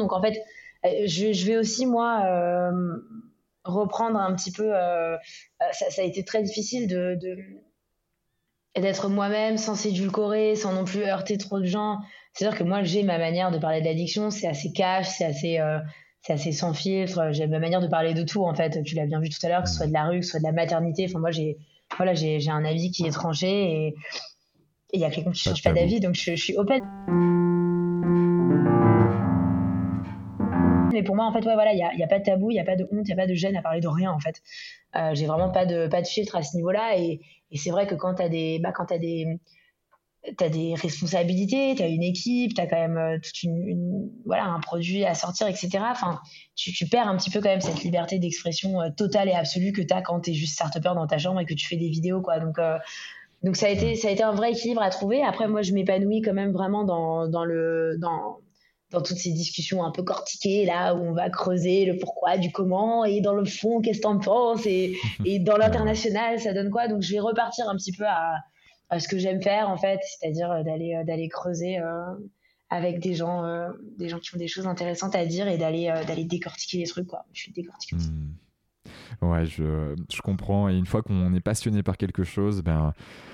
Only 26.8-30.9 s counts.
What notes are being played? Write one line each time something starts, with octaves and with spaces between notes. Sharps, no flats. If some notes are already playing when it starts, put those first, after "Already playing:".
Already playing: G3
F3
F3
C3
D3
A#2
A2
G2
F2
G2
F2
G2